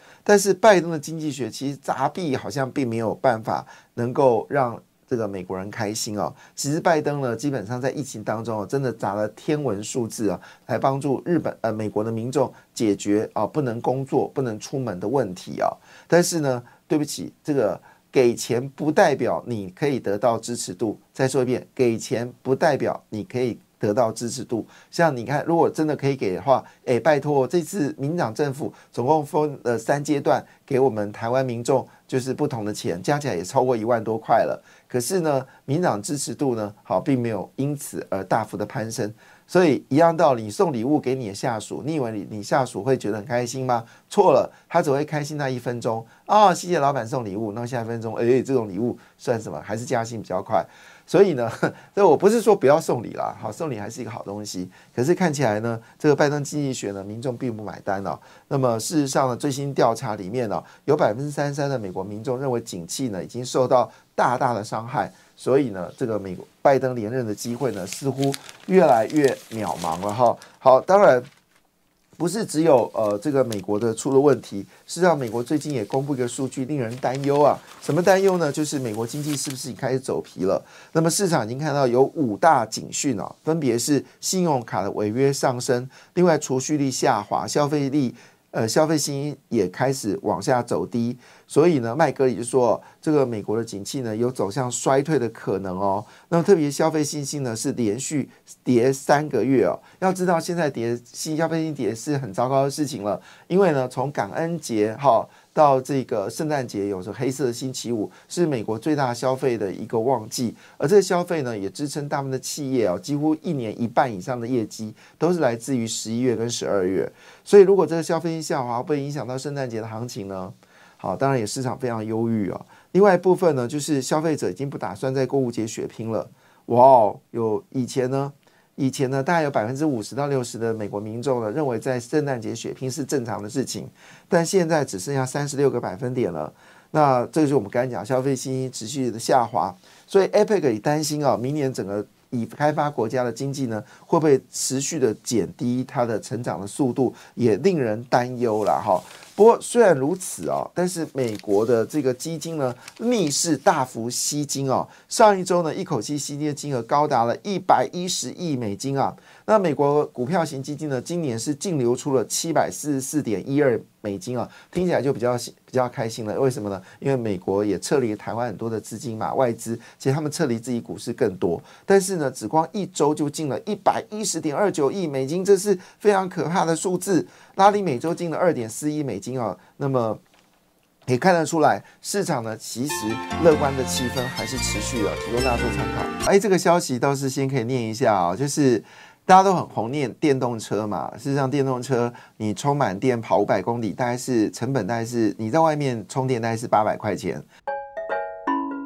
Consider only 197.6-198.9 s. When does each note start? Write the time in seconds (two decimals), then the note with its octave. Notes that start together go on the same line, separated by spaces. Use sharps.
197.67 C#5 G#5
197.97 E5
198.09 A#4 B4 C#5 E5 G#5
198.47 C#4 E4 B5 C6
198.71 B4